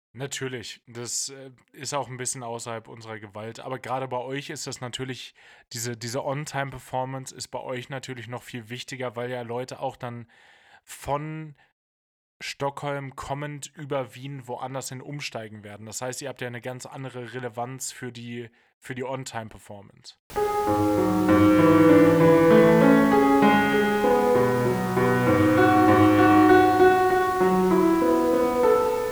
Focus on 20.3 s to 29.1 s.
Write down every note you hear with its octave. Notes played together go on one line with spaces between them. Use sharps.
G#4
G#2
F#3
G#2
E3
D4
E3
A3
C#4
G#4
G#3
G#4
B3
B2
F#3
B2
G#2
F#4
G#2
F#4
F#4
F#4
F#4
F#3
E4
B3
B3
A4